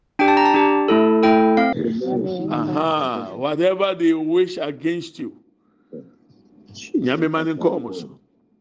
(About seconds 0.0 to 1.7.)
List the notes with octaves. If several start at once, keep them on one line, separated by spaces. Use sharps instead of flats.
D4 G4 G5
A5
A#5
A5
D4 G4
A3 E4 A4
A3 E4 A4 G5
C4 F5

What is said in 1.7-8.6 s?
Aha, whatever they wish against you. Nyame ma ne nkɔɔ mo so.